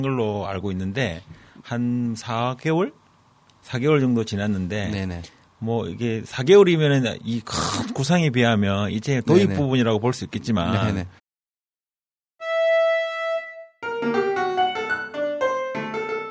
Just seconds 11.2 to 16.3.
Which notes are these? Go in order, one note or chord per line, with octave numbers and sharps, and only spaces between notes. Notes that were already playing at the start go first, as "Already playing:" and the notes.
E5
A#4
A#3
G4
F#4
F#5
A4
F#6
D4
C5
A3
A4
A4